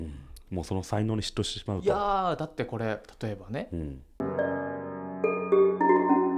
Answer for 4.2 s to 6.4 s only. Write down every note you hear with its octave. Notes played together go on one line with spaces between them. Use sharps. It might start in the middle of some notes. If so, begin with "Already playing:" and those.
Already playing: F#2 C#3 G3 B3
D5
A4
G4
E4
F#4
E4
C#4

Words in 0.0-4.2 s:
うんもうその才能に嫉妬してしまうと。いやーだってこれ例えばね、うん。